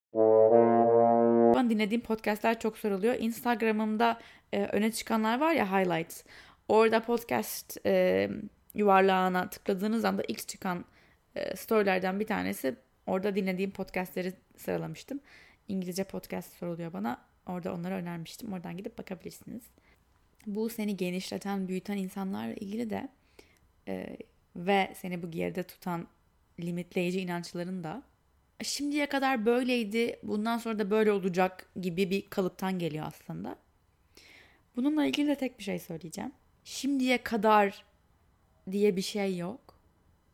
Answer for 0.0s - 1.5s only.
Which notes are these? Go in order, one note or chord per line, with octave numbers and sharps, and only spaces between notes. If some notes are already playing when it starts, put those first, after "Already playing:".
A2
A#2
A#2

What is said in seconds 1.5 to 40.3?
bana dinlediğim podcastler çok soruluyor. Instagram'ımda e, öne çıkanlar var ya highlights. Orada podcast e, yuvarlağına tıkladığınız anda ilk çıkan e, storylerden bir tanesi. Orada dinlediğim podcastleri sıralamıştım. İngilizce podcast soruluyor bana. Orada onları önermiştim. Oradan gidip bakabilirsiniz. Bu seni genişleten, büyüten insanlarla ilgili de e, ve seni bu geride tutan limitleyici inançların da şimdiye kadar böyleydi, bundan sonra da böyle olacak gibi bir kalıptan geliyor aslında. Bununla ilgili de tek bir şey söyleyeceğim. Şimdiye kadar diye bir şey yok.